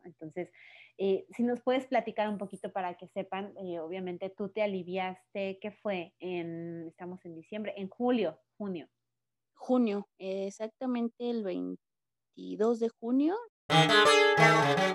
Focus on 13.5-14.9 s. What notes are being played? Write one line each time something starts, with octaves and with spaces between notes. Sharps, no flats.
D3 D#3
G#3 A3
G#4 A4 D5
D#3 A3
C#3
F#3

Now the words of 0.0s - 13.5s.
Entonces, eh, si nos puedes platicar un poquito para que sepan, eh, obviamente tú te aliviaste, ¿qué fue? En, estamos en diciembre, en julio, junio. Junio, exactamente el 22 de junio,